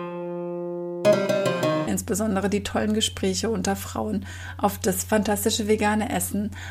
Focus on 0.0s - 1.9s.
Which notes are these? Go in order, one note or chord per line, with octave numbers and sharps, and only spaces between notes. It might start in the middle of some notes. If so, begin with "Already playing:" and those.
Already playing: F3
G#3
G3
G3
F3
D#3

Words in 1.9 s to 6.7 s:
insbesondere die tollen Gespräche unter Frauen, auf das fantastische vegane Essen,